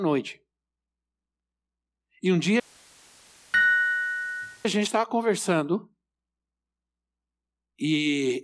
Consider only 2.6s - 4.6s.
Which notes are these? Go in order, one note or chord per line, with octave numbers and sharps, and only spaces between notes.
F#6 A#6